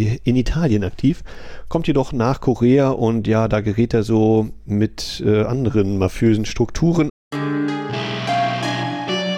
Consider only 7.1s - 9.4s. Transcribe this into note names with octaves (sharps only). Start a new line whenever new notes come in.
D3 G3 G#3
G#4
B1 E4
C#4 F5 G5
D4 D#5 G#5
F#3 D5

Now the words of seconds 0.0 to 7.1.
in Italien aktiv, kommt jedoch nach Korea und ja, da gerät er so mit äh, anderen mafiösen Strukturen